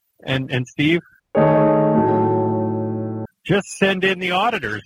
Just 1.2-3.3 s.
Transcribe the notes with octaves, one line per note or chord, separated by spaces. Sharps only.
D#3 A3 D#4 G#4 C#5
A2 F#3 A3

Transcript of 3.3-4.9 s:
just send in the auditors.